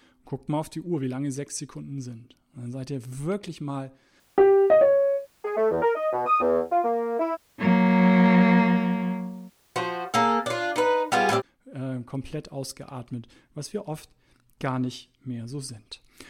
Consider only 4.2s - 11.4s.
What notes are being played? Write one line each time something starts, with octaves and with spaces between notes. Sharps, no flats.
G4
D#5
C#5
G#4
A3
E2
A#4
D#5
B2
D#6
E2
F4
A#3
E4
F#3 A#3
F3 F#4 C5
A#3 G#4 A4
D4 F4
D#4 B4
G3 B3 F4 G#4
A2 G3 C4 D5